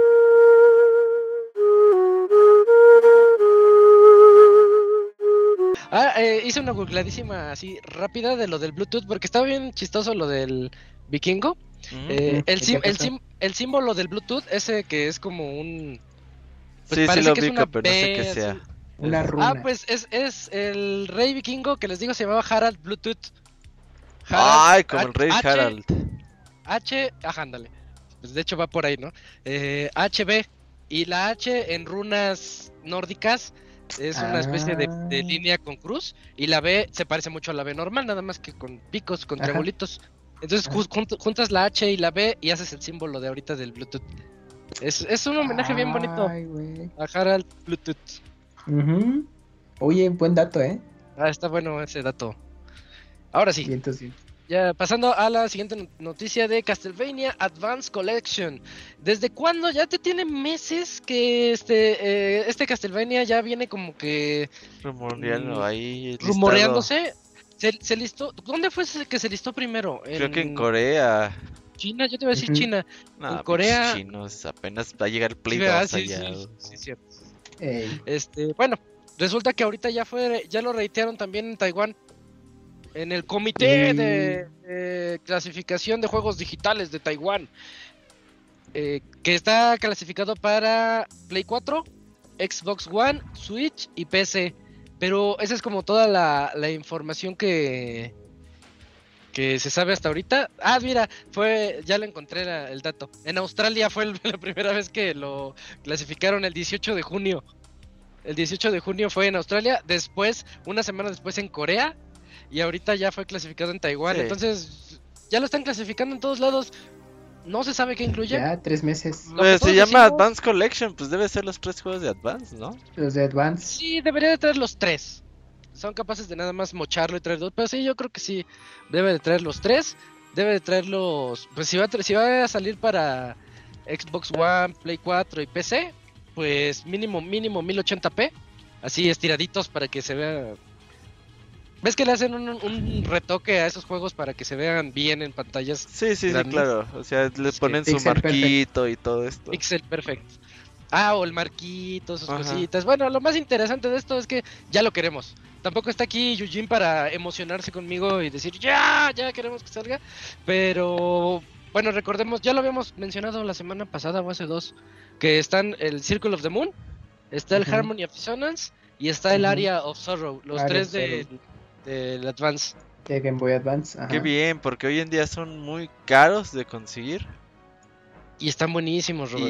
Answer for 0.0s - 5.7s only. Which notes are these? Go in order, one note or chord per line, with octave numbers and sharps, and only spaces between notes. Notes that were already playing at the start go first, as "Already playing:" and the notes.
Already playing: A#4
G#4
F#4
G#4
A#4
A#4
G#4
G#4
F#4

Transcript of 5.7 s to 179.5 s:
Ah, eh, hice una googladísima así rápida de lo del Bluetooth, porque estaba bien chistoso lo del vikingo. Eh, el, ¿Y sim- el, pasó? sim- el símbolo del Bluetooth, ese que es como un... pues sí, sí lo que es ubico, una pero no sé qué sea. Una runa. Ah, pues es, es el rey vikingo que les digo se llamaba Harald Bluetooth. Ay, como el rey H- Harald. H, ajá, ándale. Pues de hecho va por ahí, ¿no? Eh, HB. Y la H en runas nórdicas es una especie de, de Ah. línea con cruz. Y la B se parece mucho a la B normal, nada más que con picos, con Ajá. triangulitos. Entonces ju- jun- juntas la H y la B y haces el símbolo de ahorita del Bluetooth. Es, es un homenaje bien bonito güey. a Harald Bluetooth. Ujú. Oye, buen dato, ¿eh? Ah, está bueno ese dato. Ahora sí. Entonces, Ya pasando a la siguiente no- noticia de Castlevania Advance Collection. ¿Desde cuándo? Ya te tiene meses que este eh, este Castlevania ya viene como que Rumoreando Mm, ahí. listado. rumoreándose. Se, se listó. ¿Dónde fue ese que se listó primero? Creo que en Corea. China, yo te iba a decir. China. No, En Corea- chinos, apenas va a llegar el Play Sí, ¿verdad? 2 Sí, allá. sí, sí, cierto. ey, Este, bueno, resulta que ahorita ya fue, ya lo reitearon también en Taiwán. En el comité Mm. de, de clasificación de juegos digitales de Taiwán. eh, que está clasificado para Play 4, Xbox One, Switch y PC. Pero esa es como toda la, la información que, que se sabe hasta ahorita. Ah, mira, fue, ya le encontré la- el dato. En Australia fue el- la primera vez que lo clasificaron el 18 de junio. El 18 de junio fue en Australia, después, una semana después en Corea, y ahorita ya fue clasificado en Taiwán. Sí. Entonces, ya lo están clasificando en todos lados. No se sabe qué incluye. Ya, tres meses. Pues se llama decimos- Advance Collection, pues debe ser los tres juegos de Advance, ¿no? Los de Advance. Sí, debería de traer los tres. Son capaces de nada más mocharlo y traer dos. Pero sí, yo creo que sí. Debe de traer los tres. Debe de traer los. Pues si va a, tra- si va a salir para Xbox One, Play 4 y PC, pues mínimo, mínimo 1080p. Así estiraditos para que se vea. ¿Ves que le hacen un, un retoque a esos juegos para que se vean bien en pantallas Sí, sí, sí, claro. O sea, le Sí, ponen su perfect. marquito y todo esto. Pixel Perfect. Ah, o el marquito, sus Ajá. cositas. Bueno, lo más interesante de esto es que ya lo queremos. Tampoco está aquí Yujin para emocionarse conmigo y decir, ya, ya queremos que salga. Pero, bueno, recordemos, ya lo habíamos mencionado la semana pasada o hace dos, que están el Circle of the Moon, está el. Harmony of Dissonance y está el Ujú. Area of Sorrow, los Area tres de, del Advance. De Game Boy Advance. ajá. Qué bien, porque hoy en día son muy caros de conseguir. Y están buenísimos, Robert.